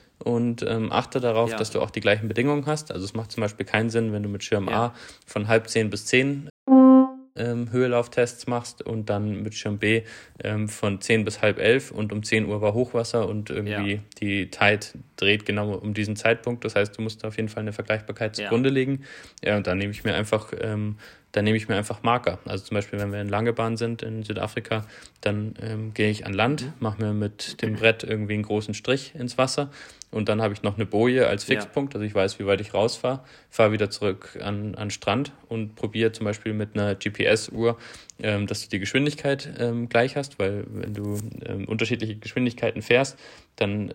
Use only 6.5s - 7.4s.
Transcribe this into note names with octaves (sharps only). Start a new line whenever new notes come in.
C4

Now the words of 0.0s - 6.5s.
und ähm, achte darauf, ja. dass du auch die gleichen Bedingungen hast. Also es macht zum Beispiel keinen Sinn, wenn du mit Schirm ja. A von halb zehn bis zehn